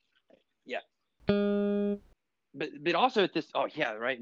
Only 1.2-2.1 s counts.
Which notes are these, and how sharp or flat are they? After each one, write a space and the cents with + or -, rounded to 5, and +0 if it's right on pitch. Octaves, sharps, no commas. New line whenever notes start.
G#3 -35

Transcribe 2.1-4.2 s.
but but also at this, oh yeah, right.